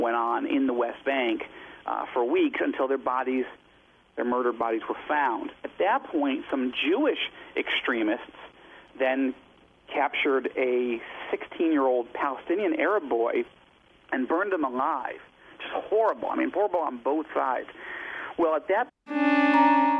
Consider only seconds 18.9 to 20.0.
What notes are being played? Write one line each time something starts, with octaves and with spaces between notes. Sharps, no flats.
C#4 D4
A#5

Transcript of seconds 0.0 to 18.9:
went on in the West Bank uh, for weeks until their bodies their murdered bodies were found. At that point, some Jewish extremists then captured a 16 year old Palestinian Arab boy and burned him alive. just horrible. I mean, horrible on both sides. Well, at that